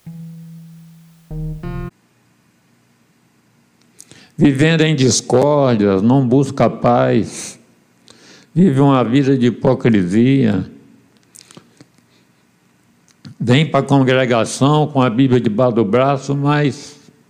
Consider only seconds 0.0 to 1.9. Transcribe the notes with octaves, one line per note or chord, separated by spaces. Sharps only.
E3
D1 D#3
D1 C3 F3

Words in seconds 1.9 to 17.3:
Vivendo em discórdias, não busca paz, vive uma vida de hipocrisia, vem para a congregação com a Bíblia debaixo do braço, mas